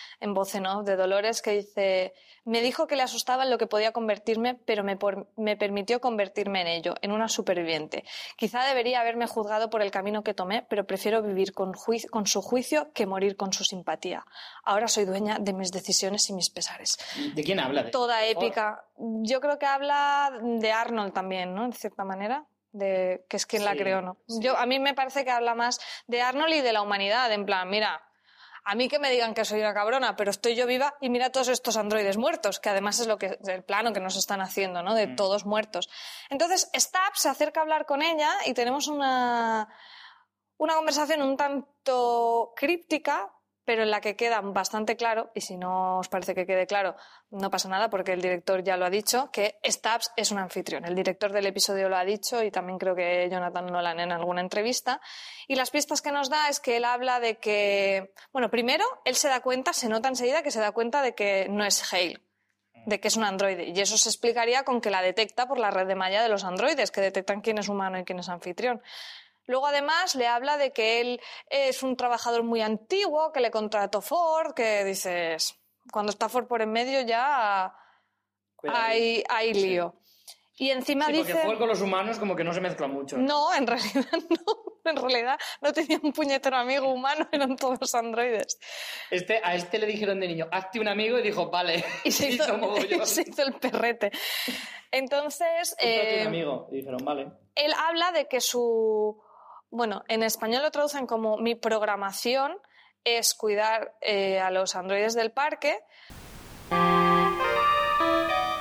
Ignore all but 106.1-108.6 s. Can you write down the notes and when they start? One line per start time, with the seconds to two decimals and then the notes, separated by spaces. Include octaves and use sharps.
106.71 F3 G4 G#5 C6 D6
107.40 A#4 C5 D5 C6 D#6
107.56 A#5 D6
108.00 E4
108.29 D#5 F#5 D6